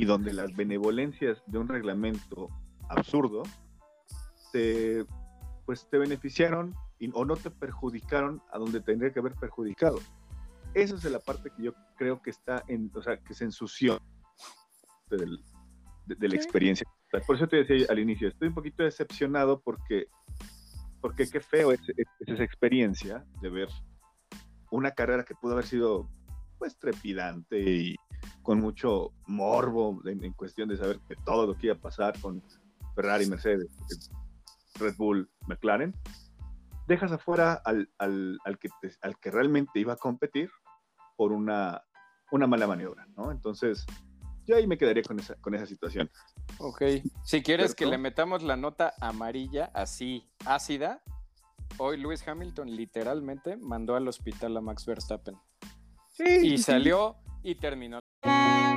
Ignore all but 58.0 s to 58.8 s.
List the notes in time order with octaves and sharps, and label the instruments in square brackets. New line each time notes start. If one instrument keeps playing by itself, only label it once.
[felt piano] B2 [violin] C#4
[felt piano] B2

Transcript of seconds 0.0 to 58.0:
donde las benevolencias de un reglamento absurdo, te, pues te beneficiaron o no te perjudicaron a donde tendría que haber perjudicado. Esa es la parte que yo creo que está en, o sea, que se ensució de, la experiencia. Por eso te decía al inicio, estoy un poquito decepcionado porque, porque qué feo es, esa experiencia de ver una carrera que pudo haber sido pues trepidante y con mucho morbo en, cuestión de saber que todo lo que iba a pasar con Ferrari, Mercedes, Red Bull, McLaren, dejas afuera al, que, al que realmente iba a competir por una, una mala maniobra, ¿no? Entonces, yo ahí me quedaría con esa, con esa situación. Ok. Si quieres que le metamos la nota amarilla así, ácida, hoy Lewis Hamilton literalmente mandó al hospital a Max Verstappen. Sí. Y salió y terminó